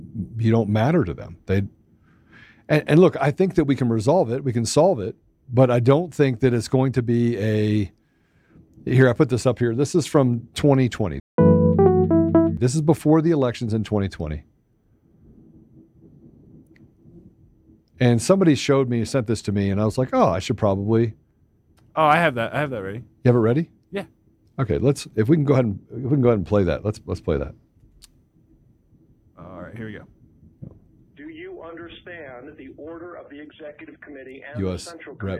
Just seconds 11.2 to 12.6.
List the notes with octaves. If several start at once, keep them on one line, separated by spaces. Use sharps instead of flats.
F#2 E3 A3 B4
G4
F#4
E4
E4